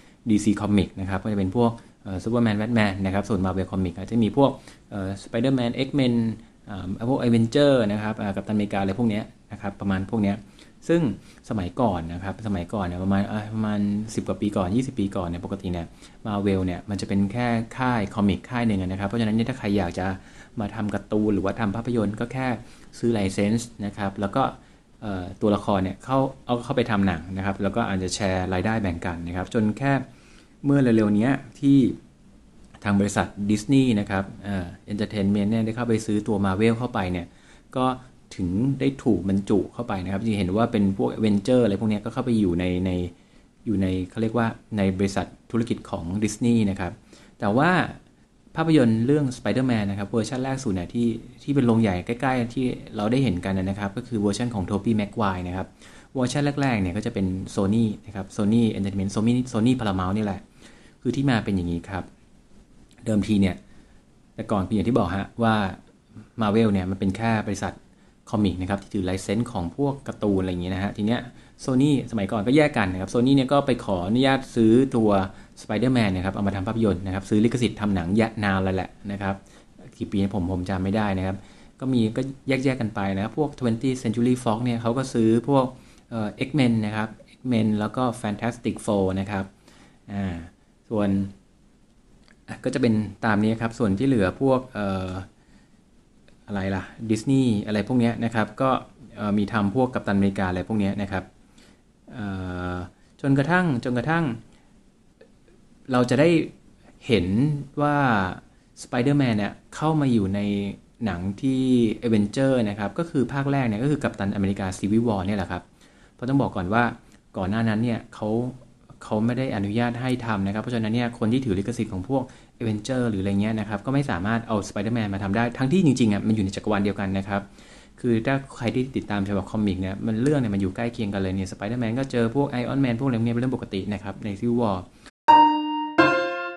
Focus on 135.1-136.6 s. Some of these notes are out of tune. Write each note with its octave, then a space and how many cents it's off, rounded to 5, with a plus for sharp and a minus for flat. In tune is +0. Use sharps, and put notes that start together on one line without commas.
D4 +45 A#5 -10
F4 +0 C5 +25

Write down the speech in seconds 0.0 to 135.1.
DC Comics นะครับก็จะเป็นพวก Superman Batman นะครับส่วน Marvel Comics ก็จะมีพวก Spider-Man X-Men พวก Avenger นะครับกับตันอเมริกาอะไรพวกนี้ นะครับประมาณพวกนี้ซึ่งสมัยก่อนนะครับ สมัยก่อนเนี่ยประมาณ ประมาณ10กว่าปีก่อน 20 ปีก่อนเนี่ยปกติเนี่ย มาเวลเนี่ยมันจะเป็นแค่ค่ายคอมิกค่ายหนึ่งนะครับ เพราะฉะนั้นเนี่ยถ้าใครอยากจะมาทำการ์ตูนหรือว่าทำภาพยนตร์ก็แค่ซื้อไลเซนส์นะครับ แล้วก็ตัวละครเนี่ยเข้าเอาเข้าไปทำหนังนะครับ แล้วก็อาจจะแชร์รายได้แบ่งกันนะครับ จนแค่เมื่อเร็วๆนี้ที่ ทางบริษัทดิสนีย์นะครับ Entertainment เนี่ยได้เข้าไปซื้อตัวมาเวลเข้าไปเนี่ย ก็ถึงได้ถูกบรรจุเข้าไปนะครับจะเห็นว่าเป็นพวกเวนเจอร์อะไรพวกนี้ก็เข้าไปอยู่ในในอยู่ในเขาเรียกว่าในบริษัทธุรกิจของดิสนีย์นะครับแต่ว่า ภาพยนตร์เรื่อง Spider-Man นะครับเวอร์ชันแรกสุดเนี่ยที่ ที่เป็นโรงใหญ่ใกล้ ๆ ที่เราได้เห็นกันนะครับ ก็คือเวอร์ชันของโทบี้แม็กไวร์นะครับ เวอร์ชันแรกๆเนี่ยก็จะเป็น Sony นะครับ Sony Entertainment Sony Sony Paramount นี่แหละ คือที่มาเป็นอย่างนี้ครับเดิมทีเนี่ยแต่ก่อนพี่อย่างที่บอกฮะว่า Marvel เนี่ยมันเป็นแค่บริษัท comic นะครับที่ถือ license ของพวกการ์ตูนอะไรอย่างเงี้ยนะฮะทีเนี้ย โซนี่สมัยก่อนก็แยกกันนะครับโซนี่เนี่ยก็ไปขออนุญาตซื้อตัวสไปเดอร์แมนนะครับเอามาทำภาพยนตร์นะครับซื้อลิขสิทธิ์ทำหนังยะนานแล้วแหละนะครับกี่ปีผมผมจำไม่ได้นะครับ ก็มีก็แยกแยกกันไปนะครับพวก 2 0 t Century Fox เนี่ยเขาก็ซื้อพวก เอ่อ X-Men นะครับ X-Men แล้วก็ Fantastic Four นะครับ อ่าส่วนก็จะเป็นตามนี้ครับ ส่วนที่เหลือพวกเอ่ออะไรล่ะดิสนีย์อะไรพวกนี้นะครับก็มีทำพวกกัปตันอเมริกาอะไรพวกนี้นะครับจนกระทั่งจนกระทั่งเราจะได้เห็นว่าสไปเดอร์แมนเนี่ยเข้ามาอยู่ในหนังที่ เอเวนเจอร์นะครับก็คือภาคแรกเนี่ยก็คือ Captain America Civil War เนี่ยแหละครับ เพราะต้องบอกก่อนว่าก่อนหน้านั้นเนี่ยเขาเขาไม่ได้อนุญาตให้ทำนะครับ เพราะฉะนั้นเนี่ยคนที่ถือลิขสิทธิ์ของพวกเอเวนเจอร์หรืออะไรเงี้ยนะครับก็ไม่สามารถเอาสไปเดอร์แมนมาทำได้ทั้งที่จริงๆอะมันอยู่ในจักรวาลเดียวกันนะครับ คือถ้าใครที่ติดตามฉบับ comic เนี่ยมันเรื่องเนี่ยมันอยู่ใกล้เคียงกันเลยเนี่ยสไปเดอร์แมนก็เจอพวก Iron Man พวกอะไรเนี้ยเป็นเรื่องปกตินะครับใน Civil War